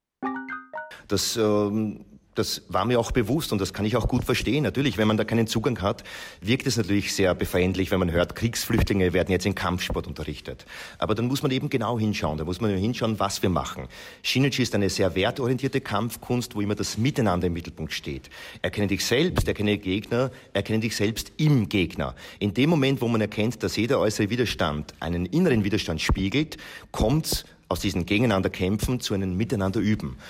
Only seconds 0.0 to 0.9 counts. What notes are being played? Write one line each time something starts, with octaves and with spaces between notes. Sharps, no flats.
C4 G4 G#5 D6 A#6
A#5 F#6
D#6 F#6 G6 C7
D#5 A#5 F#6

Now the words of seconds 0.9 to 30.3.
das ähm, das war mir auch bewusst und das kann ich auch gut verstehen. Natürlich, wenn man da keinen Zugang hat, wirkt es natürlich sehr befremdlich, wenn man hört, Kriegsflüchtlinge werden jetzt in Kampfsport unterrichtet. Aber dann muss man eben genau hinschauen. Da muss man hinschauen, was wir machen. Shinichi ist eine sehr wertorientierte Kampfkunst, wo immer das Miteinander im Mittelpunkt steht. Erkenne dich selbst, erkenne Gegner, erkenne dich selbst im Gegner. In dem Moment, wo man erkennt, dass jeder äußere Widerstand einen inneren Widerstand spiegelt, kommt's aus diesen Gegeneinander kämpfen zu einem Miteinander üben.